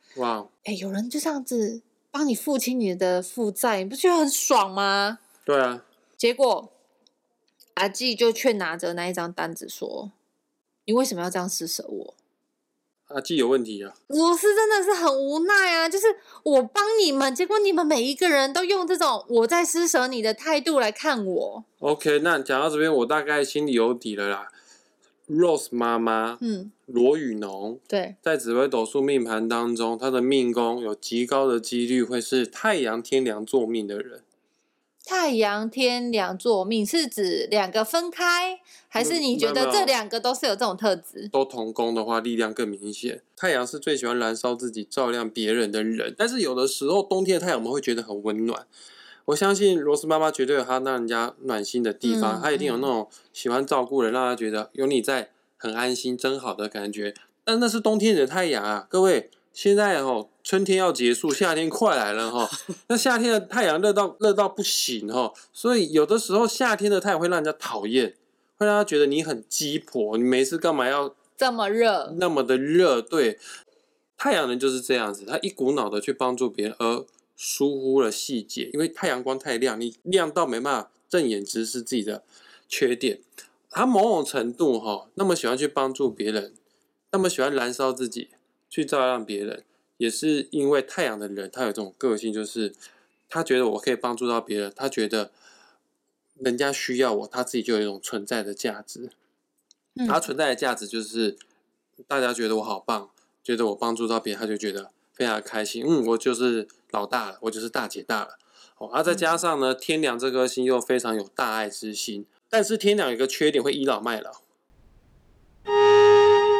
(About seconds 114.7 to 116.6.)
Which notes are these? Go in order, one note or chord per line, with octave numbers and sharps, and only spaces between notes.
G#4 A#5